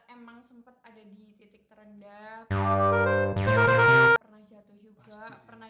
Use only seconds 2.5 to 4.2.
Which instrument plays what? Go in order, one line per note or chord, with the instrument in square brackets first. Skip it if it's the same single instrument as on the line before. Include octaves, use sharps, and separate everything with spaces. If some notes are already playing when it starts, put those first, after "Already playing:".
Already playing: [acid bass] G2
[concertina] G4
G4
A#4
C5
[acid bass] G2
[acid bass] A2 [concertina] C5
[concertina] A#4
[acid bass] A#2 [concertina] C5
[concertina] A#4
[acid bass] C3